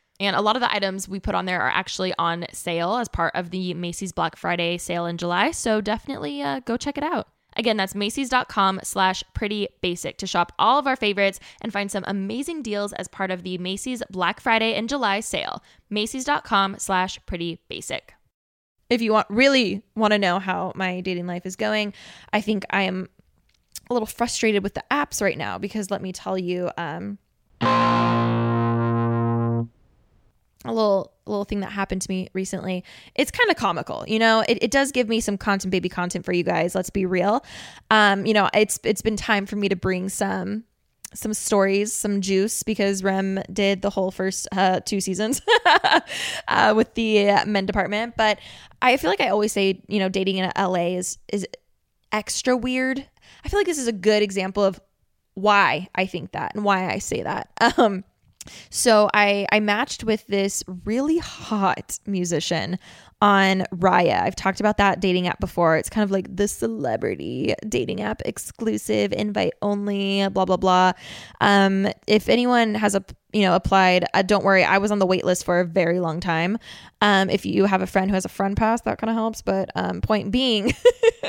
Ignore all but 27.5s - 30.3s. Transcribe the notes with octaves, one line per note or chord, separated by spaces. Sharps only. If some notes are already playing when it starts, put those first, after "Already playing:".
A#2 C5